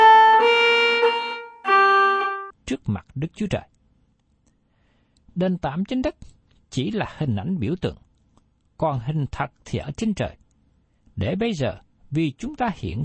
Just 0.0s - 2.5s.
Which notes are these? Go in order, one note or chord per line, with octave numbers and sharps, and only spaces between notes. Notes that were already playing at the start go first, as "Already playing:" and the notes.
Already playing: A4
A#4
A#4
G4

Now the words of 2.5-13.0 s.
trước mặt Đức Chúa Trời. Đền tạm trên đất chỉ là hình ảnh biểu tượng, còn hình thật thì ở trên trời. Để bây giờ, vì chúng ta hiện